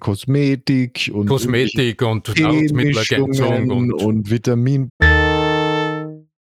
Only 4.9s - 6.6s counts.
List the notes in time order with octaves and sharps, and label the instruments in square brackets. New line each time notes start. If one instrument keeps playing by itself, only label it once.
[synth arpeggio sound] D#2 [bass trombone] D#3 [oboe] A4 [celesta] A6